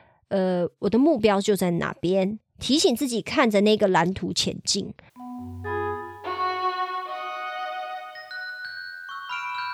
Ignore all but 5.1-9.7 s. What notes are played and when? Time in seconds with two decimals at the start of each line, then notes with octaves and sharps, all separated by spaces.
5.16 B3 F#5
5.39 F#2
5.64 F4 G#4 B5 A6
6.24 F#4
7.07 D#5 F#5
8.15 A#6
8.31 F#6
8.65 G6
9.09 C#6 E6
9.29 B5 F6 D7 E7
9.55 F6 G6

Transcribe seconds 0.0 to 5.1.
：“呃，我的目标就在哪边。”提醒自己看着那个蓝图前进。